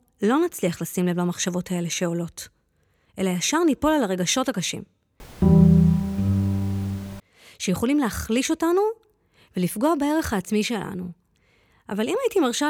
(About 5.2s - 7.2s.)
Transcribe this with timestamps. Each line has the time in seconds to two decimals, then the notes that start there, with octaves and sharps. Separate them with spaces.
5.42 E2 E3 G3
6.18 G2